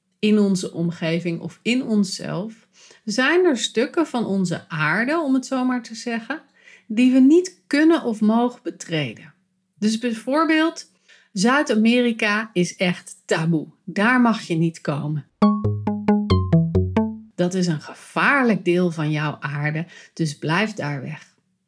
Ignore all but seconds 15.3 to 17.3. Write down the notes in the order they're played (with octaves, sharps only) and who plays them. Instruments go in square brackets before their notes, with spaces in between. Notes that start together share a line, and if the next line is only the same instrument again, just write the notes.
[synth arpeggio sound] G#3 C#6
G#2
G#3
G#3
F#2 C6
E3
F#2
A3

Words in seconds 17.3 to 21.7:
Dat is een gevaarlijk deel van jouw aarde, dus blijf daar weg.